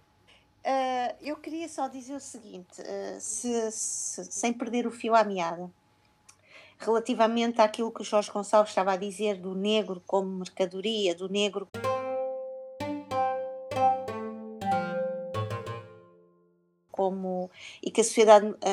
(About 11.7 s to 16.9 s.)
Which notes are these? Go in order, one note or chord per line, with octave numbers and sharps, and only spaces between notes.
A#3
C4
D4
C4
D4
C4
A3
G3
F3
A2
A#2
A#2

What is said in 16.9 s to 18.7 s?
como. e que a sociedade uh,